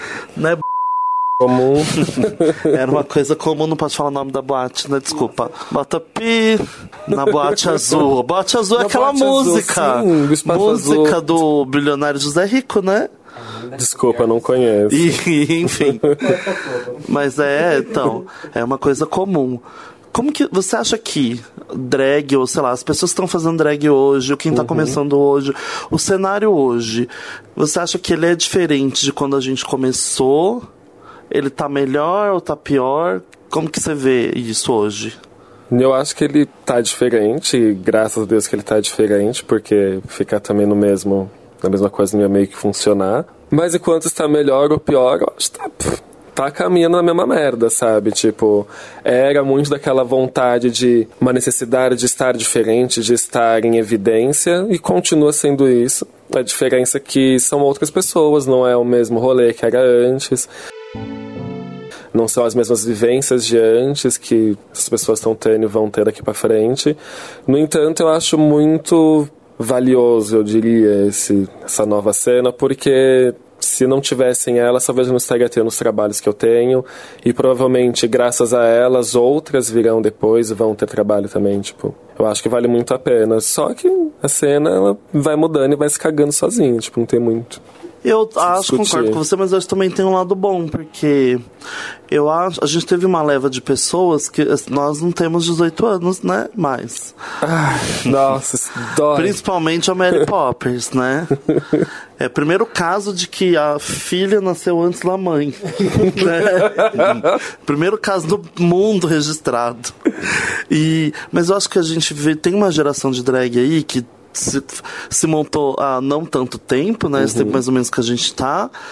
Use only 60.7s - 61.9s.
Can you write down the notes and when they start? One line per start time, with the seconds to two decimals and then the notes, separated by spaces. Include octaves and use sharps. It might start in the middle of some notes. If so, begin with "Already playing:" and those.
Already playing: A4 B4
60.94 A2 A3 C#4 A4
61.36 C#3 F#3 B3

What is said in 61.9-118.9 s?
não são as mesmas vivências de antes que as pessoas estão tendo e vão ter daqui para frente. No entanto, eu acho muito valioso, eu diria, esse, essa nova cena, porque se não tivessem elas, talvez eu não estaria tendo os trabalhos que eu tenho. E provavelmente, graças a elas, outras virão depois e vão ter trabalho também, tipo. Eu acho que vale muito a pena. Só que a cena ela vai mudando e vai se cagando sozinha, tipo, não tem muito. Eu acho, discutir. concordo com você, mas acho que também tem um lado bom, porque eu acho. A gente teve uma leva de pessoas que nós não temos 18 anos, né? Mais. Nossa, isso dói. Principalmente a Mary Poppers, né? É o primeiro caso de que a filha nasceu antes da mãe. né? Primeiro caso do mundo registrado. E, mas eu acho que a gente vê, tem uma geração de drag aí que se, se montou há não tanto tempo, né? Esse tempo mais ou menos que a gente tá,